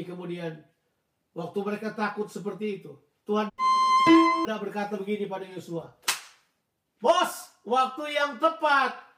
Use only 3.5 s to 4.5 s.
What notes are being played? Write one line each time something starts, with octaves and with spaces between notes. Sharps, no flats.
C6
E4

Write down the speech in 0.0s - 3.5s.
kemudian. Waktu mereka takut seperti itu. Tuhan